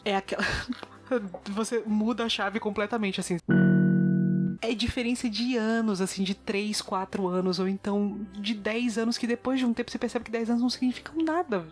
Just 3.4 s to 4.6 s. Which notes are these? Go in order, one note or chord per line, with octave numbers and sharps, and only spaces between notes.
C2 D3 F#3 A#3 E4 F#6